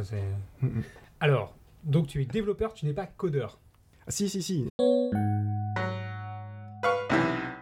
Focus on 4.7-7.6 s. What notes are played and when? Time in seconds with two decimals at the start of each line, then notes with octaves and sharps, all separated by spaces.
4.79 B3 C#5
5.12 G#2 F#5
5.76 F#3
6.83 B4 F5 C#6
7.10 B1 C3 E3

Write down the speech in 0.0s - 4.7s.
c'est- Mhm. Alors, donc tu es développeur, tu n'es pas codeur. Ah, Si, si, si.